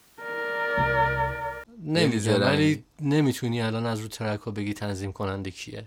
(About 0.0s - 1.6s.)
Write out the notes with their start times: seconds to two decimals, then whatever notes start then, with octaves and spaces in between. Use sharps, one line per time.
0.23 A#4 D5
0.77 C2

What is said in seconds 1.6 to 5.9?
نمیگم زرنگی. ولی نمی‌تونی الان از رو track ها بگی تنظیم کننده کیه.